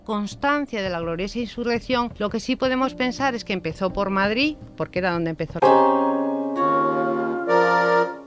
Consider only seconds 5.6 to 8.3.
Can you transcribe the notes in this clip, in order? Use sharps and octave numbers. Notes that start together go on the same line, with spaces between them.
C#3 C4 D#4 G4 C5 G#5 A#5
D#2 F4 F#4 C#5
F3 A#4 D5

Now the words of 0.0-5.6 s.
constancia de la gloriosa insurrección, lo que sí podemos pensar es que empezó por Madrid, porque era donde empezó